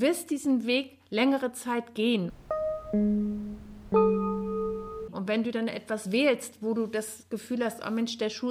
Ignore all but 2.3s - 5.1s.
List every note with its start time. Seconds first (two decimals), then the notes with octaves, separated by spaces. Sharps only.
2.51 D#5
2.93 G#3
3.92 G3 A4 D#6